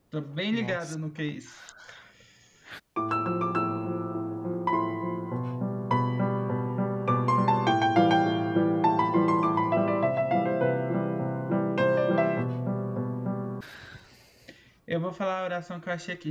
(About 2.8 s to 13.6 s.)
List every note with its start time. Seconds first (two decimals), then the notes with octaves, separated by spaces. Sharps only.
2.96 A2 D6
3.11 E6
3.26 F3 E6
3.41 D6
3.55 A2 E6
3.85 F3
4.14 A2
4.44 F3
4.67 B5
4.72 A2 C6
5.02 F3
5.31 B2
5.61 G3
5.91 B2 B5
6.19 G3
6.49 B2
6.78 G3
7.08 B2 D6
7.28 C6
7.38 G3
7.48 A5
7.67 A2 G5
7.82 G5
7.96 E3 G3 F5
8.11 G5
8.26 A2
8.55 E3 G3
8.84 A2 A5
8.99 B5
9.14 E3 G3 C6
9.28 C6
9.43 A2 D6
9.57 B5
9.72 E3 G3 E5
9.88 D5
10.03 C3 E5
10.17 E5
10.31 E3 G3 F5
10.45 C5
10.61 C3 B4
10.90 E3 G3
11.19 C3
11.49 E3 G3
11.78 C3 C5
11.97 D5
12.08 E3 G3
12.18 E5
12.37 B2
12.66 G3
12.96 B2
13.26 G3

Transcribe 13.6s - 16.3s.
Eu vou falar a oração que eu achei aqui.